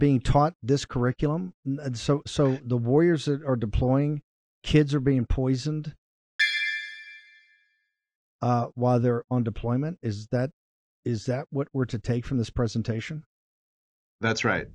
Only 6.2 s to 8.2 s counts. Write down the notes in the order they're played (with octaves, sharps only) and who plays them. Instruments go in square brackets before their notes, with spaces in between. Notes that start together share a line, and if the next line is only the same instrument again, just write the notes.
[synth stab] G#6 A6 C7 D7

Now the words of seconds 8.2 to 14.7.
uh, while they're on deployment. Is that is that what we're to take from this presentation? That's right.